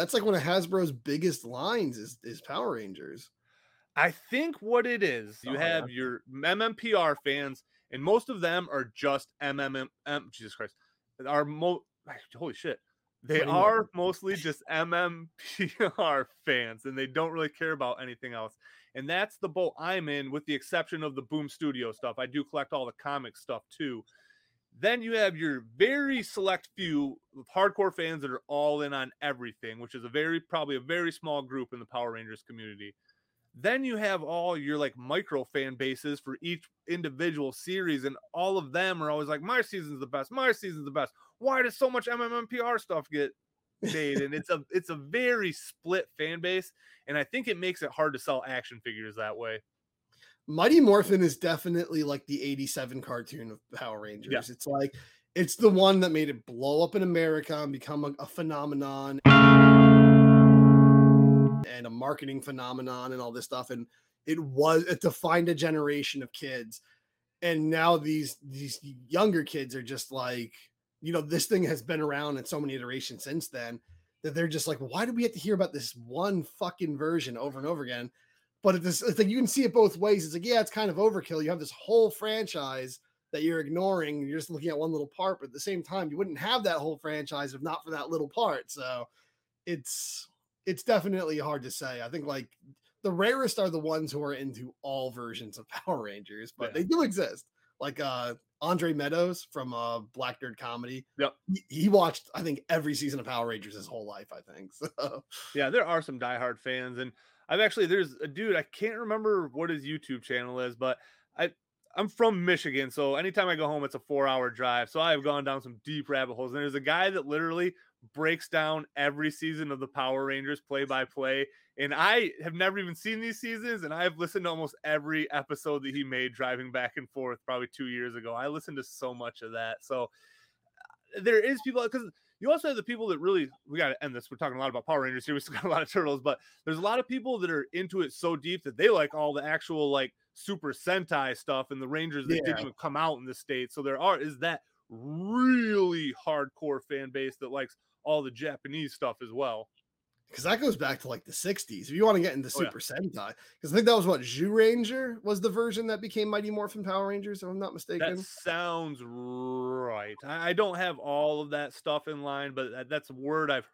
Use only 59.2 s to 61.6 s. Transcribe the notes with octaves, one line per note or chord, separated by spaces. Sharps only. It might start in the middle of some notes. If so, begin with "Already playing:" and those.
C#3 A3 F5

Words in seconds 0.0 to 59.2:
That's like one of Hasbro's biggest lines is is Power Rangers. I think what it is, you Oh, have yeah. your MMPR fans, and most of them are just MMM. Jesus Christ, are mo. Holy shit, they are mostly just MMPR fans, and they don't really care about anything else. And that's the boat I'm in, with the exception of the Boom Studio stuff. I do collect all the comic stuff too. Then you have your very select few of hardcore fans that are all in on everything, which is a very probably a very small group in the Power Rangers community. Then you have all your like micro fan bases for each individual series, and all of them are always like, "My season's the best. My season's the best." Why does so much MMMPR stuff get made? and it's a it's a very split fan base, and I think it makes it hard to sell action figures that way. Mighty Morphin is definitely like the 87 cartoon of Power Rangers. Yeah. It's like it's the one that made it blow up in America and become a, a phenomenon